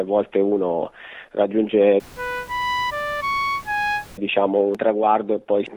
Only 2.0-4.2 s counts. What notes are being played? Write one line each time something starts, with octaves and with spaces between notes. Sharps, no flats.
B4
B5
D5
C#6
G#5